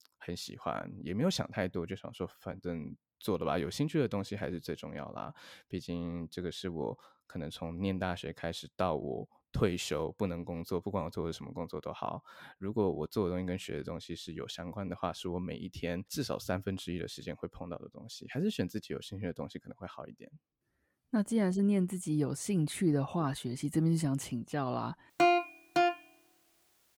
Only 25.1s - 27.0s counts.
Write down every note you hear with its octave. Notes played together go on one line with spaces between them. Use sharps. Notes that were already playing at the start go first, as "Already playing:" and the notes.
F4
F4